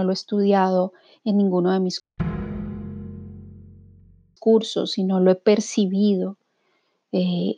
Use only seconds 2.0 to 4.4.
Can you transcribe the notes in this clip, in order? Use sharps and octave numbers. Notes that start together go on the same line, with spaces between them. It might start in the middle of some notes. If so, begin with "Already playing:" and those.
F#1 E3 F3 G#3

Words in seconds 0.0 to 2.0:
lo he estudiado en ninguno de mis